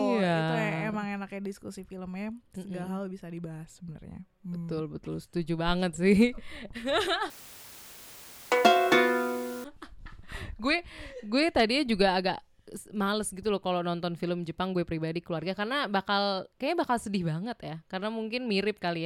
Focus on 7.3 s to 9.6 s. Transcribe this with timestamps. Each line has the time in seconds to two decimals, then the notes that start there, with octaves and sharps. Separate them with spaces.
8.52 B3
8.65 F#4 C5 E5 F5
8.92 B3 F4 F#4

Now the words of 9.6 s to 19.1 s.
gue gue tadinya juga agak males gitu loh kalau nonton film Jepang gue pribadi keluarga karena bakal kayaknya bakal sedih banget ya. Karena mungkin mirip kali